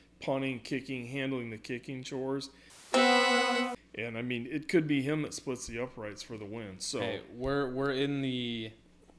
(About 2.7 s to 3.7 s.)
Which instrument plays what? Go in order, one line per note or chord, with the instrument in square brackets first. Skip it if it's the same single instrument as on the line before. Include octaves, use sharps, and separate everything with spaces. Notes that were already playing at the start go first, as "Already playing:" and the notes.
[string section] B3 [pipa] C4 [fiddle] E5 F#5